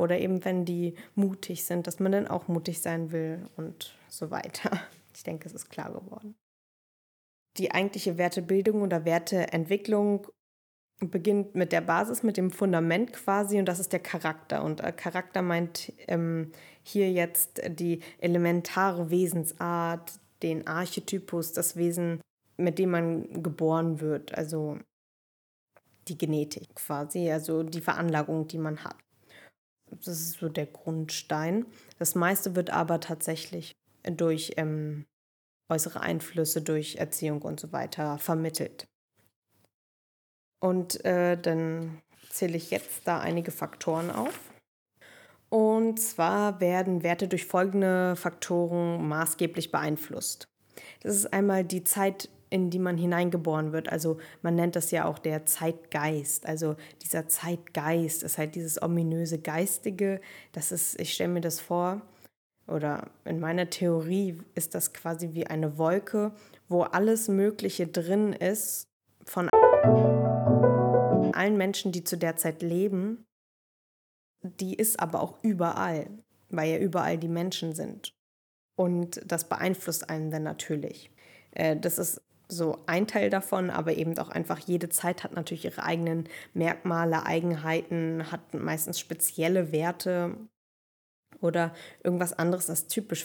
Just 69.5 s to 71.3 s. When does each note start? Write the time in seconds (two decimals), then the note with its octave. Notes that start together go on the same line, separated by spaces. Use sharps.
69.53 A4
69.62 B4
69.73 D5
69.83 B2 A3 E5
70.04 D5
70.25 E5
70.46 B2 A3 D5
70.63 B4
70.78 F#4
70.94 B4
71.10 D3 F#3 A3 E5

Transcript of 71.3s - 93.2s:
allen Menschen, die zu der Zeit leben, die ist aber auch überall, weil ja überall die Menschen sind. Und das beeinflusst einen dann natürlich. Äh, das ist so ein Teil davon, aber eben auch einfach jede Zeit hat natürlich ihre eigenen Merkmale, Eigenheiten, hat meistens spezielle Werte oder irgendwas anderes, das typisch